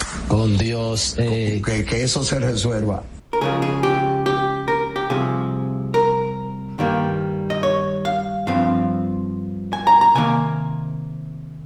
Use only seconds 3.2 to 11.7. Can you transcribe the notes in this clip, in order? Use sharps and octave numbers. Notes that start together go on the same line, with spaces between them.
A#4
C#2 C#3 F3 G#4
G#4
G4
G4
A#4
G4
C2 C3 F3 G#4
A#4
G2 D#3 G3 A#3
D#5
C#5
F5
G2 F3 C4 F5
G#5
A#5
A#5
C3 D#3 A#3 G#5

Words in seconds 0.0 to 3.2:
Con Dios. Eh, que, que eso se resuelva.